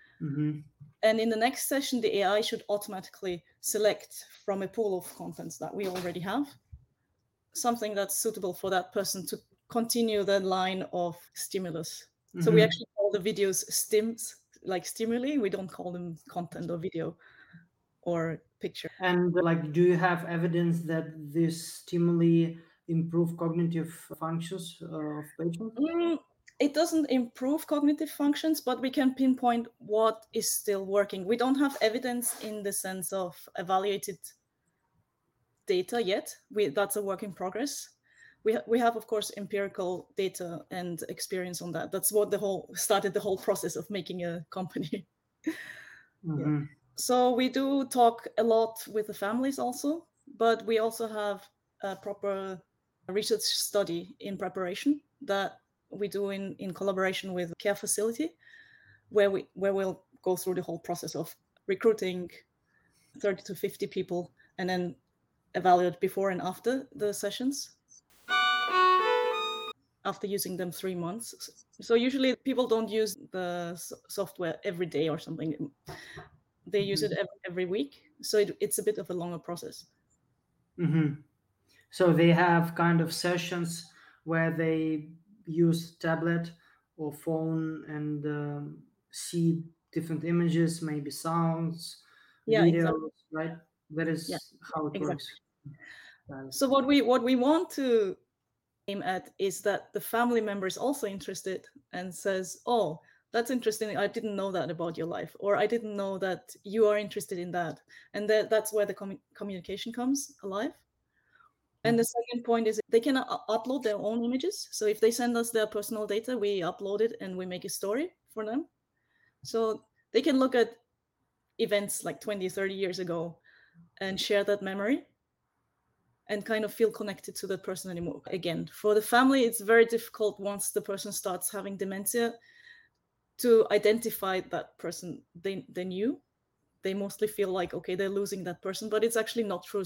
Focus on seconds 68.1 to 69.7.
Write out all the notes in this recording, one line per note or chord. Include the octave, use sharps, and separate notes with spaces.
F#5 D6
F#4
A4 B4
D#6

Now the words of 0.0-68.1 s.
Mm-hmm. And in the next session, the AI should automatically select from a pool of contents that we already have something that's suitable for that person to continue the line of stimulus. Mm-hmm. So we mm-hmm. actually call the videos stims, like stimuli. We don't call them content or video or picture. And like, do you have evidence that this stimuli improve cognitive functions of patients? Mm, it doesn't improve cognitive functions, but we can pinpoint what is still working. We don't have evidence in the sense of evaluated data yet. We, that's a work in progress we, we have of course empirical data and experience on that that's what the whole started the whole process of making a company mm-hmm. yeah. so we do talk a lot with the families also but we also have a proper research study in preparation that we do in, in collaboration with care facility where we where we'll go through the whole process of recruiting 30 to 50 people and then evaluate before and after the sessions